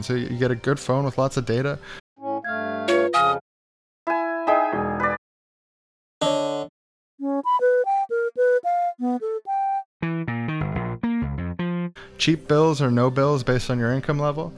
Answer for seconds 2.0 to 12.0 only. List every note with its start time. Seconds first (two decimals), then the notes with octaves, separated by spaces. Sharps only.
2.19 A2 C#4
2.44 G2 A3 F5 F6 G#6
2.88 F4 B4 C#5
3.14 F2 C#3 F3 F5 G#5 D#6 F6
4.07 E4 G#5
4.47 D#4 G#4 D#5 E5 G5
4.72 E1
5.00 B4 D5
6.22 D3 C#5 D#5
7.20 C#4
7.45 B5
7.61 B4
7.85 G5
8.10 A#4
8.37 B4
8.64 F5
9.00 B3
9.21 A4
9.46 G5
10.02 E3
10.28 A#2
10.48 D#3
10.60 G1
10.75 A#1
11.03 A#3
11.21 C#2
11.37 F2
11.59 F3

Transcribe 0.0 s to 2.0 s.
So you get a good phone with lots of data,